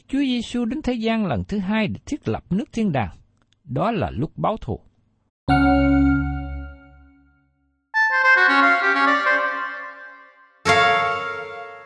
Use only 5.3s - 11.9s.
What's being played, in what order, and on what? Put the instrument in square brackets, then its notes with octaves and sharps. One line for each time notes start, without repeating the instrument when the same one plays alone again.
[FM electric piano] C#2 C#4 F#5 F6 C#7
[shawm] A5
C5
C5
F#4
C#4
F5
G4
C#4
D5
C5
[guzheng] A4 A#4 C#5 F5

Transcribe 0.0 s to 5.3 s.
Chúa Giêsu đến thế gian lần thứ hai để thiết lập nước thiên đàng, đó là lúc báo thù.